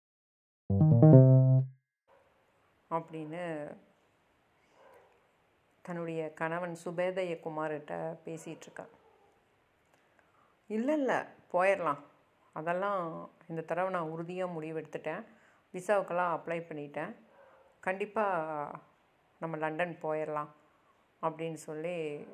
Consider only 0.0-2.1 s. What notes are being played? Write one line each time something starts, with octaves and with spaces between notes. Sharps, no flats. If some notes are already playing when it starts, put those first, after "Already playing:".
G2
D#3
A#2
D#3
C3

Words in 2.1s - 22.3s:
அப்படின்னு தன்னுடைய கணவன் சுபேதய குமார்கிட்ட பேசிகிட்டு இல்லை இல்லை போயிடலாம் அதெல்லாம் இந்த தடவை நான் உறுதியாக முடிவெடுத்துட்டேன். விசாவுக்கெல்லாம் அப்ளை பண்ணிட்டேன். கண்டிப்பாக நம்ம லண்டன் போயிடலாம் அப்படின்னு சொல்லி